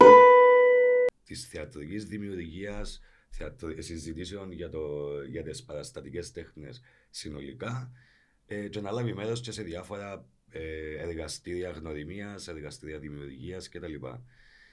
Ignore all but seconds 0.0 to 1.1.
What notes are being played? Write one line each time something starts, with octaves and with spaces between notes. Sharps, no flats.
B4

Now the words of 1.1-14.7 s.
της θεατρικής δημιουργίας, θεατρ- συζητήσεων για, το, για τις παραστατικές τέχνες συνολικά ε, και να λάβει μέρος και σε διάφορα ε, εργαστήρια γνωριμίας, εργαστήρια δημιουργίας κτλ.